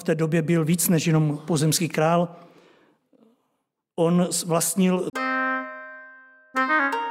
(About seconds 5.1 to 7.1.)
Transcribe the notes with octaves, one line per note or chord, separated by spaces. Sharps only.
C4 C5 D#5
C4 C5
D#4
C#4
A#4